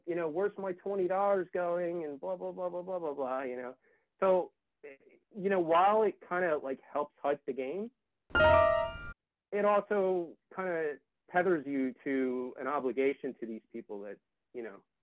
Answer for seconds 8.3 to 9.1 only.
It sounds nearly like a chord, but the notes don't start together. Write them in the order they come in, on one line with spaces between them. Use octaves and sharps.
F6 D#5 A#5 E5 D6